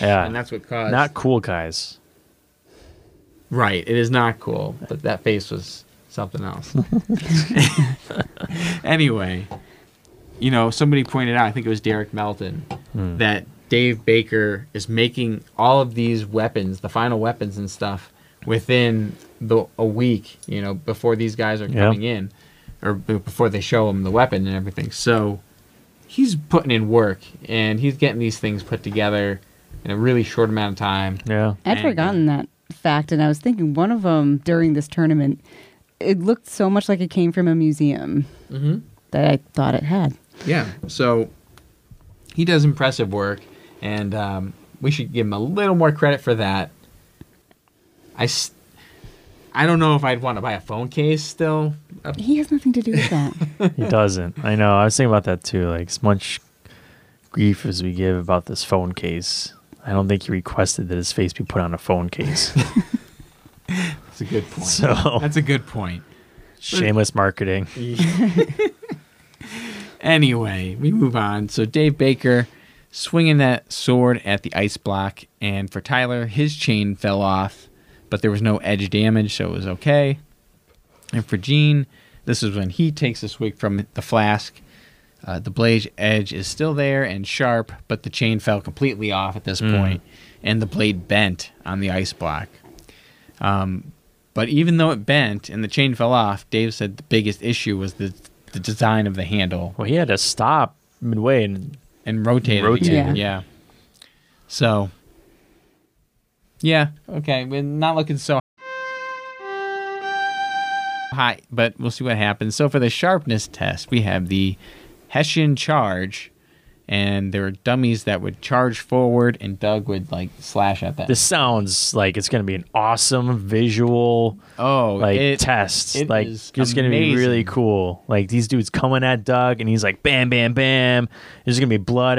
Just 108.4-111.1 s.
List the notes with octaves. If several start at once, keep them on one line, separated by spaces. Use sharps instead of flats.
C5
G4
G5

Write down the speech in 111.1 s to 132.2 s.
hot, but we'll see what happens. So for the sharpness test, we have the Hessian charge, and there were dummies that would charge forward, and Doug would like slash at them. this sounds like it's going to be an awesome visual oh, like it- test. it like is it's going to be really cool. Like these dudes coming at Doug and he's like bam bam bam. There's going to be blood